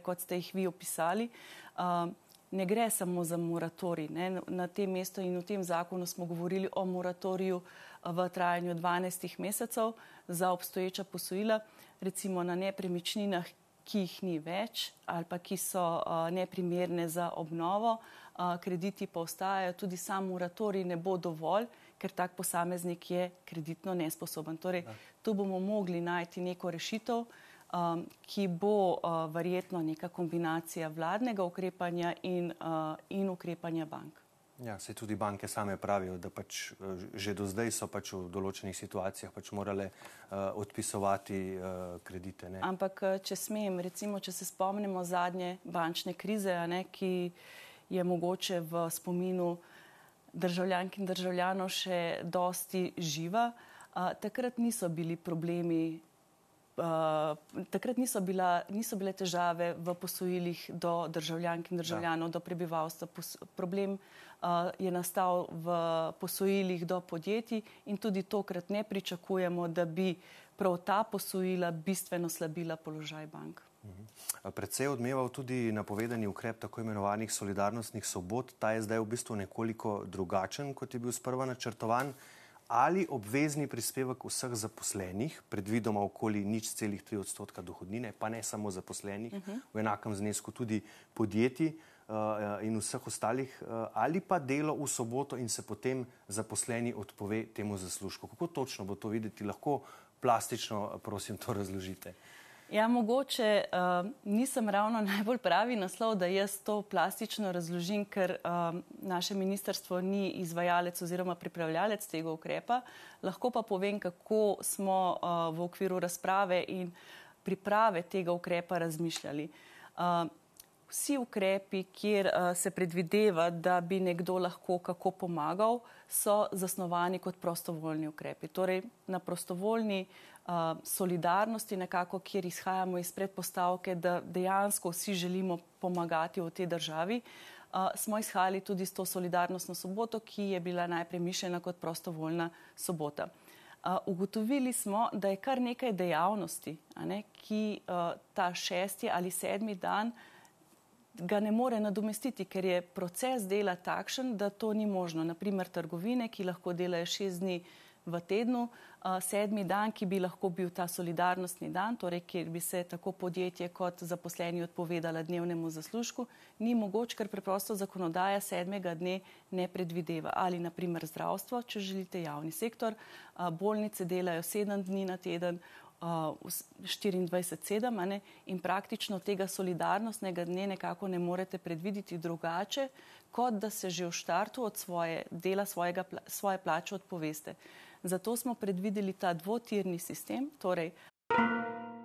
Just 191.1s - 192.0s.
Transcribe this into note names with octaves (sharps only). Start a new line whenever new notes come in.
A#3 A#4 B4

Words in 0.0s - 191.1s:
kot ste jih vi opisali. Uh, ne gre samo za moratorij. Ne. Na tem mestu in v tem zakonu smo govorili o moratoriju v trajanju 12 mesecev za obstoječa posojila, recimo na nepremičninah, ki jih ni več ali pa ki so uh, neprimerne za obnovo, uh, krediti pa ostajajo, tudi sam moratorij ne bo dovolj, ker tak posameznik je kreditno nesposoben. Torej, ja. tu bomo mogli najti neko rešitev, um, ki bo uh, verjetno neka kombinacija vladnega ukrepanja in, uh, in ukrepanja bank. Ja, se tudi banke same pravijo, da pač uh, že do zdaj so pač v določenih situacijah pač morale uh, odpisovati uh, kredite. Ne? Ampak, uh, če smem, recimo, če se spomnimo zadnje bančne krize, ne, ki je mogoče v spominu državljank in državljanov še dosti živa, uh, takrat niso bili problemi uh, takrat niso, bila, niso bile težave v posojilih do državljank in državljanov, ja. do prebivalstva. Pos, problem uh, je nastal v posojilih do podjetij in tudi tokrat ne pričakujemo, da bi prav ta posojila bistveno slabila položaj bank. Mhm. Predvsej je odmeval tudi napovedani ukrep tako imenovanih solidarnostnih sobot. Ta je zdaj v bistvu nekoliko drugačen, kot je bil sprva načrtovan ali obvezni prispevek vseh zaposlenih, predvidoma okoli nič celih tri odstotka dohodnine, pa ne samo zaposlenih, uh. -huh. v enakem znesku tudi podjetij uh, in vseh ostalih, uh, ali pa delo v soboto in se potem zaposleni odpove temu zaslužku. Kako točno bo to videti, lahko plastično, prosim, to razložite. Ja, mogoče uh, nisem ravno najbolj pravi naslov, da jaz to plastično razložim, ker uh, naše ministrstvo ni izvajalec oziroma pripravljalec tega ukrepa. Lahko pa povem, kako smo uh, v okviru razprave in priprave tega ukrepa razmišljali. Uh, Vsi ukrepi, kjer uh, se predvideva, da bi nekdo lahko kako pomagal, so zasnovani kot prostovoljni ukrepi. Torej, na prostovoljni uh, solidarnosti, nekako, kjer izhajamo iz predpostavke, da dejansko vsi želimo pomagati v tej državi, uh, smo izhajali tudi s to solidarnostno soboto, ki je bila najprej mišljena kot prostovoljna sobota. Ugotovili smo, da je kar nekaj dejavnosti, ne, ki ta šesti ali sedmi dan ga ne more nadomestiti, ker je proces dela takšen, da to ni možno. Naprimer, trgovine, ki lahko delajo šest dni v tednu, sedmi dan, ki bi lahko bil ta solidarnostni dan, torej kjer bi se tako podjetje kot zaposleni odpovedala dnevnemu zaslužku, ni mogoč, ker preprosto zakonodaja sedmega dne ne predvideva. Ali naprimer zdravstvo, če želite javni sektor, bolnice delajo sedem dni na teden, 24-7 in praktično tega solidarnostnega dne nekako ne morete predvideti drugače, kot da se že v štartu od svoje dela, svojega, svoje plače odpoveste. Zato smo predvideli ta dvotirni sistem, torej